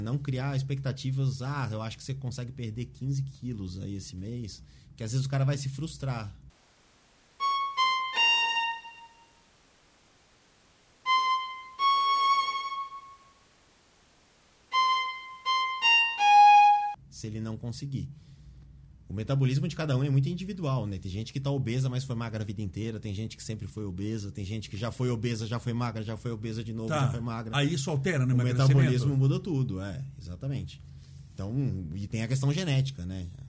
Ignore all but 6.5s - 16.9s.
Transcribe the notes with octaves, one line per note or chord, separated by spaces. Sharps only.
C#6
C6
A#5
C6
C#6
C6
C6
A#5
G#5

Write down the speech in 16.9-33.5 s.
se ele não conseguir. O metabolismo de cada um é muito individual, né? Tem gente que tá obesa, mas foi magra a vida inteira. Tem gente que sempre foi obesa. Tem gente que já foi obesa, já foi magra, já foi obesa de novo, já foi Tá. magra. Aí isso altera no o metabolismo muda tudo, é, exatamente. Então, e tem a questão genética, né?